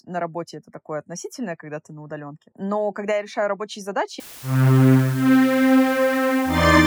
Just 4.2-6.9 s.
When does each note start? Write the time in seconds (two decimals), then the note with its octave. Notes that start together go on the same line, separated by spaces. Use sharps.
4.42 C3
5.12 C4
6.44 E2 D#4 D5 C6 A6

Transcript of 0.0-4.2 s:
на работе это такое относительное, когда ты на удаленке, но когда я решаю рабочие задачи,